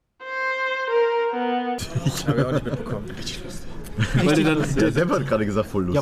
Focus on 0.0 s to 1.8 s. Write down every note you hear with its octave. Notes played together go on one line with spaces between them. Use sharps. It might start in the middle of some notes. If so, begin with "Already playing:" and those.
C5
A#4
B3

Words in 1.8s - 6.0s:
ich habe ja auch nicht mitbekommen. Weil der dann, Der selber hat gerade gesagt, voll lustig.